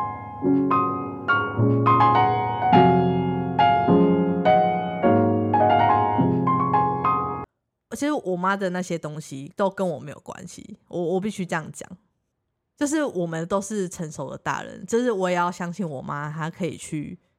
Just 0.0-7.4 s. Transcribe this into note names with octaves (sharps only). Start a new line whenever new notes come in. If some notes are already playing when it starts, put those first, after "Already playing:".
Already playing: G#5 C6
C#3 F#3 C#4
C6 D#6
C#6 F6
A#2 G#3 C#4
C6 D#6
G#5 C6
F#5 A#5
F#5
F2 C3 F#3 F5 G#5
F5 G#5
F#2 F3 G#3
D#5 F#5
G#2 F#3 A#3 C#5 F5
G#5
D#5 F#5
F5 G#5
F#5 A#5
G#5 C6
C3 F3 G#3
C6
C#6
G#5 C6
C6 D#6